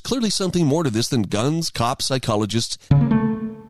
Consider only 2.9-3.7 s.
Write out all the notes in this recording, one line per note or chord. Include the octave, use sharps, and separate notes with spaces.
C#3
A#3
A3